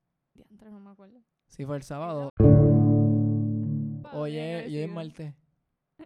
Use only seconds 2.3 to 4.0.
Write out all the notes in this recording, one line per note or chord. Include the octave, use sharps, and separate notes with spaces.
A2 D3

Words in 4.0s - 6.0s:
sábado, Hoy es, hoy es agradecido. martes.